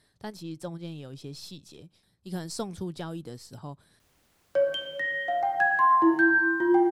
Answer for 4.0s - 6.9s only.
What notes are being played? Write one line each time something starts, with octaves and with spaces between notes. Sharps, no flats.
C#5
G7
A#6
F5
G5
G#6
C6
E4
G6
F4
G5